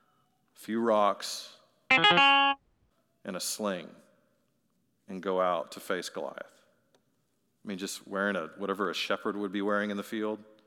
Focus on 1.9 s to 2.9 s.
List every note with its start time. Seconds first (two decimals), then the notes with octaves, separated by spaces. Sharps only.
1.91 C4
1.97 E3
2.04 G#4
2.11 F3
2.17 C#4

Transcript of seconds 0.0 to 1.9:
a few rocks,